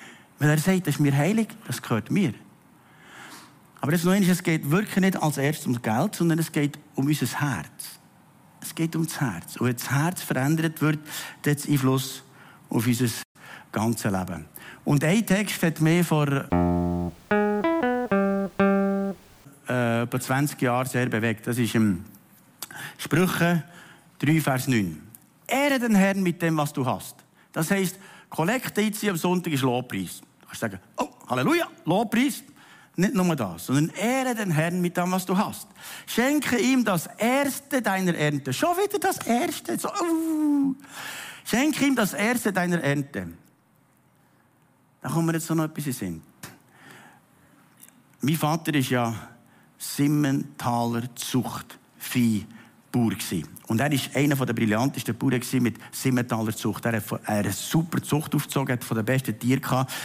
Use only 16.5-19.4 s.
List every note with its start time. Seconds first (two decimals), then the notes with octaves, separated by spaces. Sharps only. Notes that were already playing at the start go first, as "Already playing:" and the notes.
16.52 F2
17.31 G#3
17.64 E4
17.83 B3
18.12 G3
18.60 G3